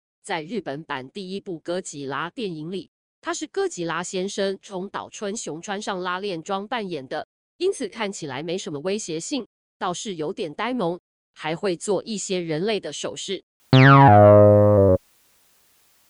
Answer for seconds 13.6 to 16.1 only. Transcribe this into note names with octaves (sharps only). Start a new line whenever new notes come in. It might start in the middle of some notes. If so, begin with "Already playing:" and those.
C3
C#3
G#2
G2
F#2